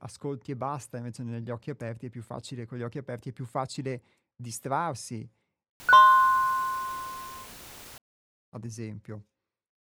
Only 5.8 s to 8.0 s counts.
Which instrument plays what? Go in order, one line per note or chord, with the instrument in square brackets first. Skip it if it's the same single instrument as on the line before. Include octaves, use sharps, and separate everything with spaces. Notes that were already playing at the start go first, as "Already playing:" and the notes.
[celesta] C6 F#6